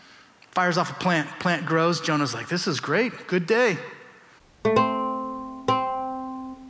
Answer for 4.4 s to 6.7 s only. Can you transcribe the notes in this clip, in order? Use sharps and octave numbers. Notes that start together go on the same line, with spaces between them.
A3
C4
C4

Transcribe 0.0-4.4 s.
Fires off a plant, plant grows. Jonah's like, this is great, good day.